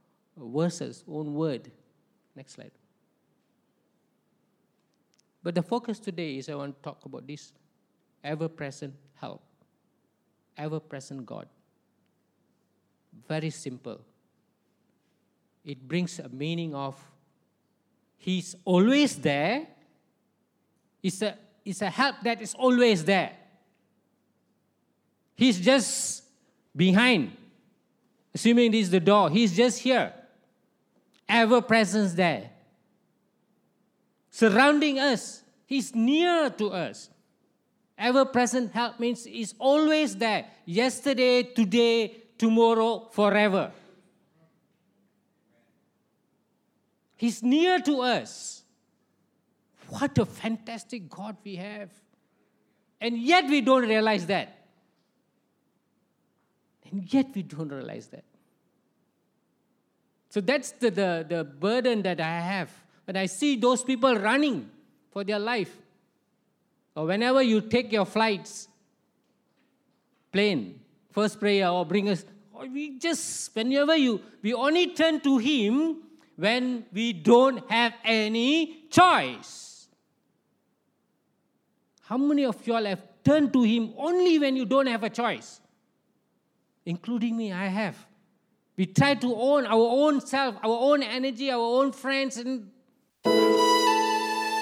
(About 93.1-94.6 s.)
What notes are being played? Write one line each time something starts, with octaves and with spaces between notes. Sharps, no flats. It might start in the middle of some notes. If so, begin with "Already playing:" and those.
A3 E4 G#4 B4 B5
B5
A5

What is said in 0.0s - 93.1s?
verses, own word. Next slide. But the focus today is I want to talk about this ever present help, ever present God. Very simple. it brings a meaning of He's always there. It's a, it's a help that is always there. He's just behind. Assuming this is the door, He's just here. Ever presence there. Surrounding us. He's near to us. Ever present help means He's always there. Yesterday, today, tomorrow, forever. He's near to us. What a fantastic God we have. And yet we don't realize that. And yet we don't realize that. So that's the, the, the burden that I have. When I see those people running for their life, or whenever you take your flights, plane, first prayer, or bring us, or we just, whenever you, we only turn to Him when we don't have any choice. How many of you all have turned to Him only when you don't have a choice? Including me, I have. We try to own our own self, our own energy, our own friends, and